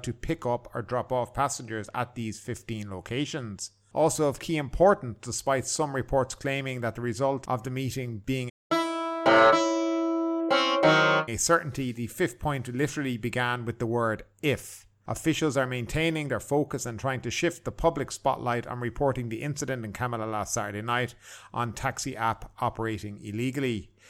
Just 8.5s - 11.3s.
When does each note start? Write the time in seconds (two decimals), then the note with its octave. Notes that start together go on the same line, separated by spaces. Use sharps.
8.71 E4
9.26 A2 C3
9.52 E4
10.50 C4 C#4
10.83 D#3 F#3 C4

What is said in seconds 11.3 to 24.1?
a certainty, the fifth point literally began with the word if. Officials are maintaining their focus and trying to shift the public spotlight on reporting the incident in Kamala last Saturday night on taxi app operating illegally.